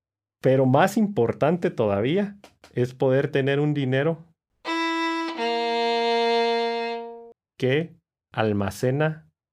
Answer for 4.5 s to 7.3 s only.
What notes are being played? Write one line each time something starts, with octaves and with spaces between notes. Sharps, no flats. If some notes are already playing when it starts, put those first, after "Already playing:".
E4
A#3